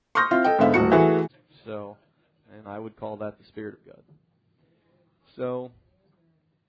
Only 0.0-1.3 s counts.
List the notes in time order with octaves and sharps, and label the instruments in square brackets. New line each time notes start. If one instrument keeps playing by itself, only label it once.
[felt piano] C6 C#6 D#6 F6 G6 A#6
C4 E4 F4
A4 D#5 G5
G#2 D3 B3 E5 F5
D#1 A2 F#4 C#7
E3 A3 E4 F#4 G#4